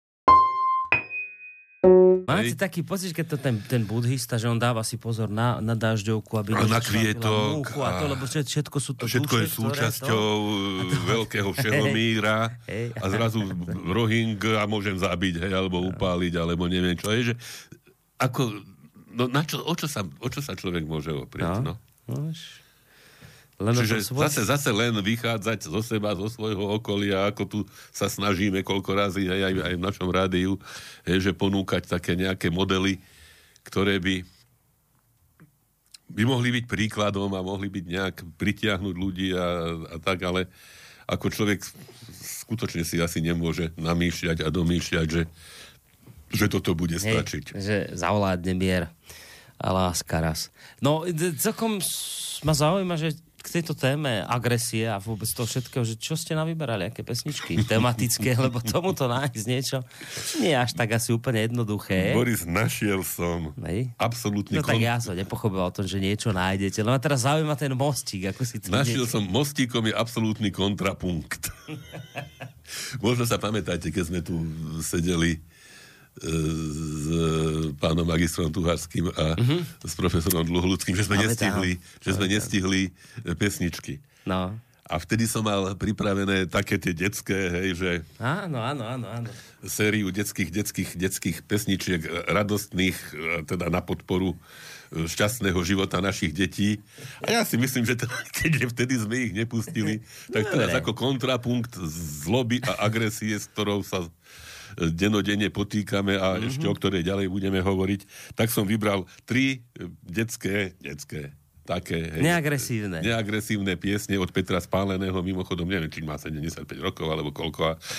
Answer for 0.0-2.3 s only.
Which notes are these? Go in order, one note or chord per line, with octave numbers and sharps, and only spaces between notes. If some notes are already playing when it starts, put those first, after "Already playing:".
C6
D#7
F#3